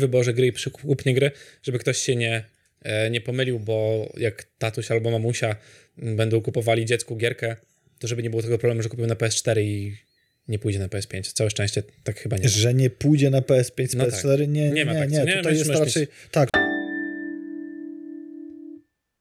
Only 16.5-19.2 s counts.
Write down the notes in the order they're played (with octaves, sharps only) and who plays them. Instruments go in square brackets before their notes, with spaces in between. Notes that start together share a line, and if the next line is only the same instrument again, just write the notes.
[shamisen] G3 A3 F#4 [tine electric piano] D4 E4 [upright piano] A6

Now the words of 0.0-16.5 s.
wyborze gry i przy kupnie gry, żeby ktoś się nie, e, nie pomylił, bo jak tatuś albo mamusia m, będą kupowali dziecku gierkę, to żeby nie było tego problemu, że kupią na PS4 i nie pójdzie na PS5. Całe szczęście tak chyba nie ma. Że nie pójdzie na PS5 z No PS4, nie, nie, Nie ma nie, tak, nie. Tutaj jest raczej, tak,